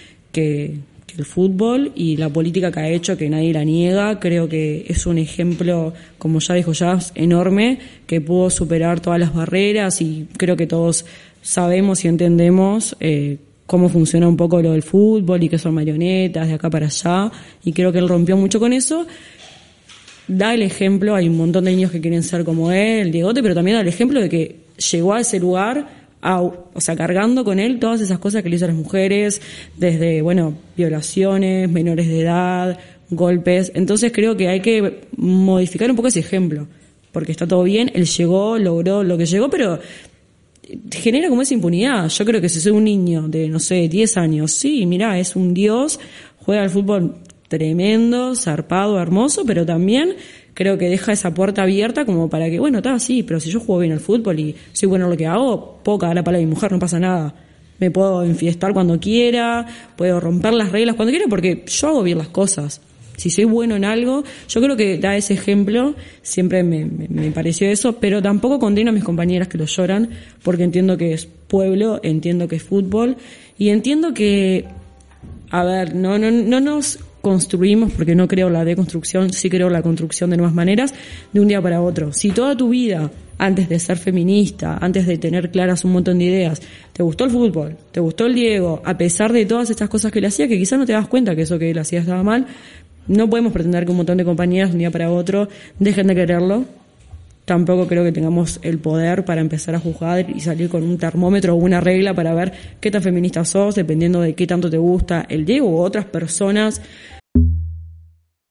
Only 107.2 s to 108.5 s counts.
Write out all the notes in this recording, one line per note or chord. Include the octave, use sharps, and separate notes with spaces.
E2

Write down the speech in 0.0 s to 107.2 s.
que, que el fútbol y la política que ha hecho, que nadie la niega, creo que es un ejemplo, como ya dijo Jazz, enorme, que pudo superar todas las barreras y creo que todos sabemos y entendemos eh, cómo funciona un poco lo del fútbol y que son marionetas de acá para allá y creo que él rompió mucho con eso. Da el ejemplo, hay un montón de niños que quieren ser como él, el Diegote, pero también da el ejemplo de que llegó a ese lugar, o sea, cargando con él todas esas cosas que le hizo a las mujeres, desde, bueno, violaciones, menores de edad, golpes. Entonces creo que hay que modificar un poco ese ejemplo, porque está todo bien, él llegó, logró lo que llegó, pero genera como esa impunidad. Yo creo que si soy un niño de, no sé, 10 años, sí, mira, es un dios, juega al fútbol tremendo, zarpado, hermoso, pero también creo que deja esa puerta abierta como para que, bueno, está sí, pero si yo juego bien al fútbol y soy bueno en lo que hago, puedo cagar la pala a mi mujer, no pasa nada. Me puedo enfiestar cuando quiera, puedo romper las reglas cuando quiera, porque yo hago bien las cosas. Si soy bueno en algo, yo creo que da ese ejemplo, siempre me, me- me pareció eso, pero tampoco condeno a mis compañeras que lo lloran, porque entiendo que es pueblo, entiendo que es fútbol, y entiendo que a ver, no, no, no nos construimos, porque no creo la deconstrucción, sí creo la construcción de nuevas maneras, de un día para otro. Si toda tu vida, antes de ser feminista, antes de tener claras un montón de ideas, te gustó el fútbol, te gustó el Diego, a pesar de todas estas cosas que le hacía, que quizás no te das cuenta que eso que él hacía estaba mal, no podemos pretender que un montón de compañeras, de un día para otro, dejen de quererlo, tampoco creo que tengamos el poder para empezar a juzgar y salir con un termómetro o una regla para ver qué tan feminista sos, dependiendo de qué tanto te gusta el Diego u otras personas